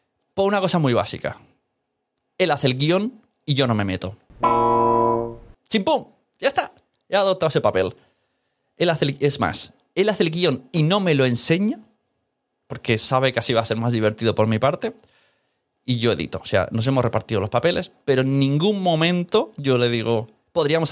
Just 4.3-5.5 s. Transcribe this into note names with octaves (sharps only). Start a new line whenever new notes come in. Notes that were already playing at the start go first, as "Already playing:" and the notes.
A#2 C#4 E4